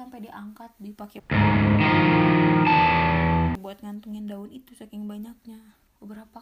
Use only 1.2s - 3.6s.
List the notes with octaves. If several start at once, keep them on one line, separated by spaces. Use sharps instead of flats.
D2 G#2
D#3 F3
E2 A5